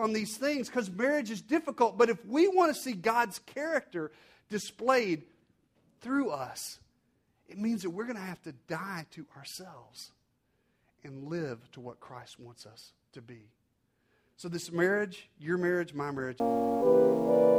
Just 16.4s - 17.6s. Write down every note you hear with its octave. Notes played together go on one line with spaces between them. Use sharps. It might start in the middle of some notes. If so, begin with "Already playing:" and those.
Already playing: A#2 A#3 C#4
C#3 E3 A#3 C#4 G4 B4
B4 D5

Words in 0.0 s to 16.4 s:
on these things because marriage is difficult. But if we want to see God's character displayed through us, it means that we're going to have to die to ourselves and live to what Christ wants us to be. So, this marriage, your marriage, my marriage,